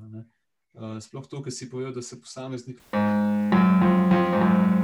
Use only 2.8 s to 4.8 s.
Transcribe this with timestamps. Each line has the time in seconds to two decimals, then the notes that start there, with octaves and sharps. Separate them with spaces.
2.93 G#2
3.52 F#2
3.82 F2
4.11 F2
4.33 G#2
4.41 F#2